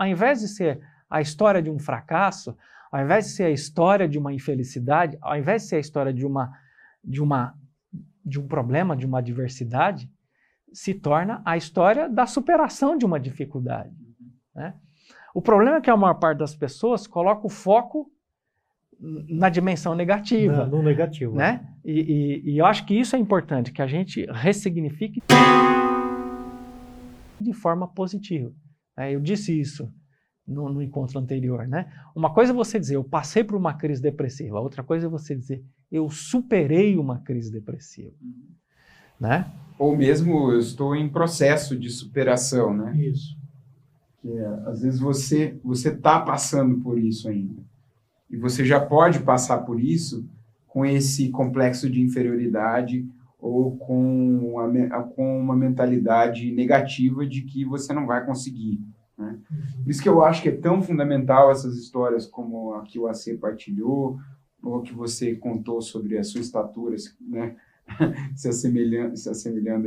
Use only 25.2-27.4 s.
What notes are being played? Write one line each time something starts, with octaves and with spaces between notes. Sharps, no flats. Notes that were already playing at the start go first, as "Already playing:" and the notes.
B3 C4 F#4 G#4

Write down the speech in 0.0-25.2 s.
ao invés de ser a história de um fracasso, ao invés de ser a história de uma infelicidade, ao invés de ser a história de uma de uma de um problema, de uma adversidade, se torna a história da superação de uma dificuldade. Né? O problema é que a maior parte das pessoas coloca o foco na dimensão negativa. No, no negativo. Né? E, e, e, eu acho que isso é importante, que a gente ressignifique